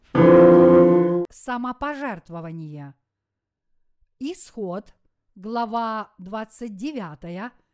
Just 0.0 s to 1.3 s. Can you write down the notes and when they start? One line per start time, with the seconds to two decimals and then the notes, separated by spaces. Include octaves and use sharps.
0.15 D3 E3 F3 C4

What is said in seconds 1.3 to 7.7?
самопожертвование. Исход, глава 29,